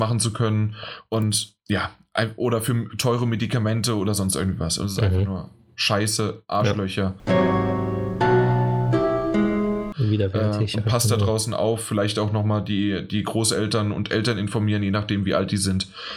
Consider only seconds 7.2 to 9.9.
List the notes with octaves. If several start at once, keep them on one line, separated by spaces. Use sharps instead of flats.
G#2 C3 F#3 C#5
B1 B2 F#4 F5 A5
E4 G4
G#3